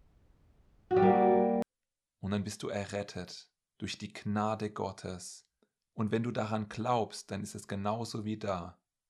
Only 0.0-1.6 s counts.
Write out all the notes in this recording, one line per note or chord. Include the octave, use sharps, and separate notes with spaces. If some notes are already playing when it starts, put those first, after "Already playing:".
F#4
G3
A#3